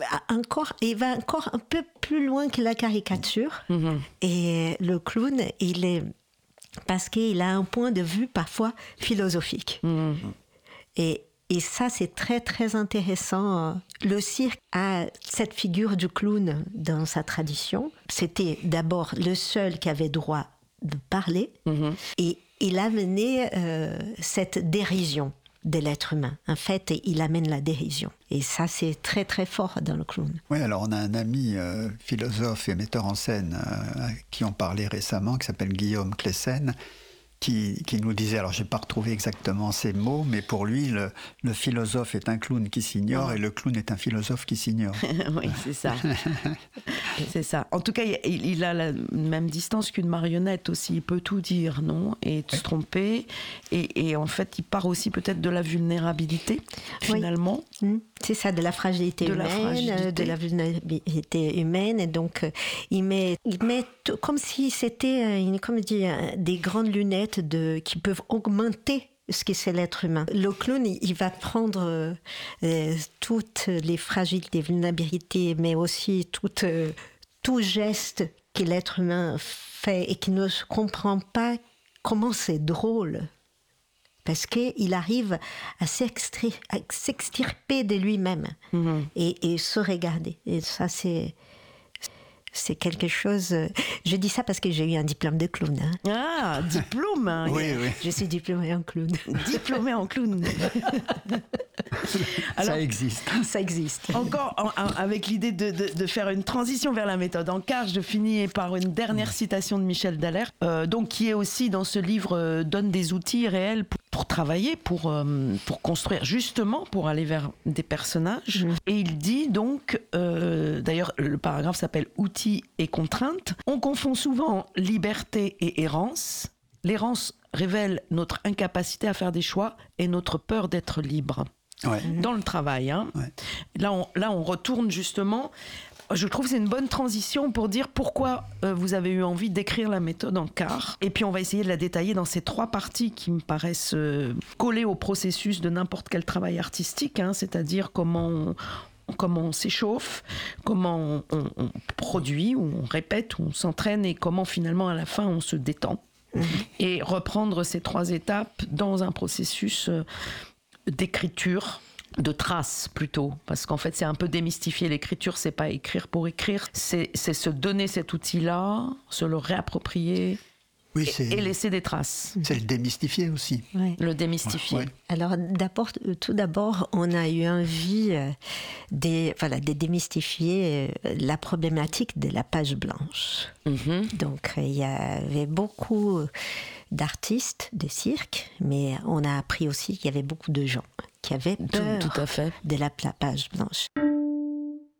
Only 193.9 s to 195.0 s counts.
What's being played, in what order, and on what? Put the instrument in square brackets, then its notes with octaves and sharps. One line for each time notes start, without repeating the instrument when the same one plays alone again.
[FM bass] D4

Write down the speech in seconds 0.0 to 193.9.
encore, il va encore un peu plus loin que la caricature. Mhm. Et le clown, il est. Parce qu'il a un point de vue parfois philosophique. Mhm. Et, et ça, c'est très, très intéressant. Le cirque a cette figure du clown dans sa tradition. C'était d'abord le seul qui avait droit de parler. Mhm. Et il amenait euh, cette dérision de l'être humain. En fait, il amène la dérision. Et ça, c'est très, très fort dans le clown. Oui, alors on a un ami euh, philosophe et metteur en scène euh, à qui on parlait récemment, qui s'appelle Guillaume Clessen, qui, qui nous disait, alors j'ai pas retrouvé exactement ces mots, mais pour lui, le, le philosophe est un clown qui s'ignore et le clown est un philosophe qui s'ignore. oui, c'est ça. c'est ça. En tout cas, il, il a la même distance qu'une marionnette aussi. Il peut tout dire, non? Et se tromper. Et, et en fait, il part aussi peut-être de la vulnérabilité, Oui. finalement. Hmm, C'est ça, de la fragilité De la humaine, fragilité. euh, de la vulnérabilité humaine. Et donc, euh, il met, il met tout- comme si c'était, euh, comme dit, euh, des grandes lunettes de, qui peuvent augmenter ce que c'est l'être humain. Le clown, il va prendre euh, toutes les fragilités, vulnérabilités, mais aussi tout, euh, tout geste que l'être humain fait et qui ne comprend pas comment c'est drôle parce qu'il arrive à s'extirper de lui-même et, et se regarder. Et ça, c'est c'est quelque chose. euh, Je dis ça parce que j'ai eu un diplôme de clown. hein. Ah, diplôme hein. Oui, oui. Je suis diplômée en clown. Diplômé en clown. Alors, Ça existe. ça existe. Encore en- en- avec l'idée de, de- de faire une transition vers la méthode en car, je finis par une dernière citation de Michel Dallaire, euh, donc qui est aussi dans ce livre euh, donne des outils réels pour, pour travailler, pour euh, pour construire justement, pour aller vers des personnages. Et il dit donc, euh, d'ailleurs le paragraphe s'appelle outils et contraintes. On confond souvent liberté et errance. L'errance révèle notre incapacité à faire des choix et notre peur d'être libre Ouais. dans le travail. hein. Ouais. Là, on, là, on retourne justement. Je trouve que c'est une bonne transition pour dire pourquoi euh, vous avez eu envie d'écrire la méthode en quart. Et puis on va essayer de la détailler dans ces trois parties qui me paraissent euh, coller au processus de n'importe quel travail artistique, hein, c'est-à-dire comment on, comment on s'échauffe, comment on, on- on produit, ou on répète, ou on s'entraîne, et comment finalement à la fin on se détend. Et reprendre ces trois étapes dans un processus euh, d'écriture de traces plutôt. Parce qu'en fait c'est un peu démystifier l'écriture c'est pas écrire pour écrire. C'est se donner cet outil là se le réapproprier Oui, et, laisser des traces c'est le démystifier aussi. Ouais. le démystifier Ouais. Alors d'abord, euh, tout d'abord, on a eu envie euh, de, voilà, de démystifier euh, la problématique de la page blanche. Mhm. Donc il y avait beaucoup d'artistes de cirque, mais on a appris aussi qu'il y avait beaucoup de gens qui avaient tout, peur tout à fait de la page blanche.